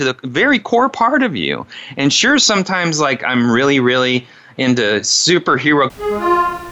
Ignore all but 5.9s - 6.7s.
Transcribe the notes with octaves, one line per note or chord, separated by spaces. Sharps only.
G#4
G#3
F4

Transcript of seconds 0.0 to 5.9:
the very core part of you. And sure, sometimes, like, I'm really, really into superhero